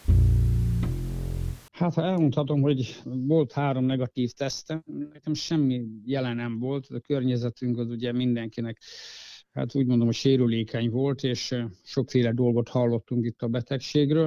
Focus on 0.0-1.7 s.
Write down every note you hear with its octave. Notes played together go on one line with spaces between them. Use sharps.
A#1 F2
F1